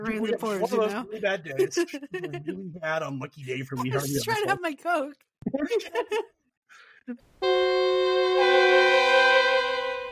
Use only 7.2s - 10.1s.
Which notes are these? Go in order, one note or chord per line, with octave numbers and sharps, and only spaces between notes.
F#4 C5
C4 B4 G5